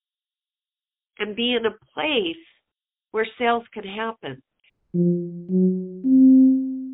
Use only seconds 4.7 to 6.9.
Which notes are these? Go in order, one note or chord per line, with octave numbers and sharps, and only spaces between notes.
F3
F#3
C4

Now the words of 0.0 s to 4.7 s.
and be in a place where sales can happen.